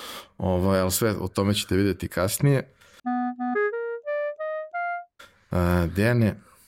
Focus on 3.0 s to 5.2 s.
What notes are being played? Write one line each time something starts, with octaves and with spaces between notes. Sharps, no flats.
B3
B3
G#4
A#4
D5
D#5
F5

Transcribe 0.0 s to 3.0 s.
ovaj, ali sve o tome ćete vidjeti kasnije.